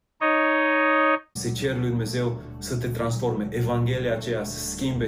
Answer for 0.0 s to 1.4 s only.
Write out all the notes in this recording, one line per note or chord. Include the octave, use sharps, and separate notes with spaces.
D#4 C#5 D#5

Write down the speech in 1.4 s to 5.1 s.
să ceri lui Dumnezeu să te transforme. Evanghelia aceea să schimbe